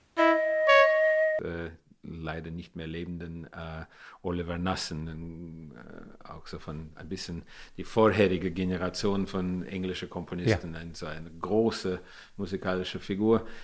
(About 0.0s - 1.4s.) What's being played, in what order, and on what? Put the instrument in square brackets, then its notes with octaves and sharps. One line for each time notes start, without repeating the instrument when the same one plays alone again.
[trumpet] E4 [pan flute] D#5
[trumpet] C#5